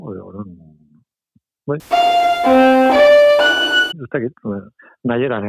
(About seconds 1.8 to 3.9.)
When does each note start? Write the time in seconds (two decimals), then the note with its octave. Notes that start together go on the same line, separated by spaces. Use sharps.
1.92 F5
2.44 C4
2.92 D5
3.40 F#6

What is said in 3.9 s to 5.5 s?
ez dakit, nahi eran